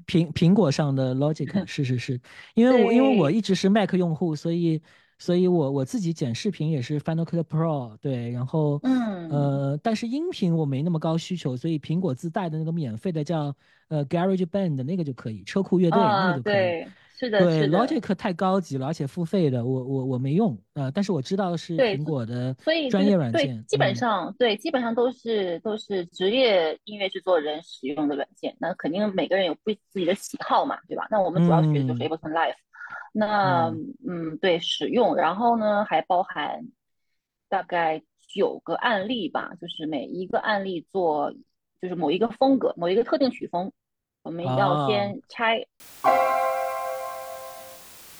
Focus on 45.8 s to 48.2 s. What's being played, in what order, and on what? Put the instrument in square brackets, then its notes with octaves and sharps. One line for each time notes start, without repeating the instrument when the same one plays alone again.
[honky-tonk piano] C5 E5 F5 G5 C6 C#6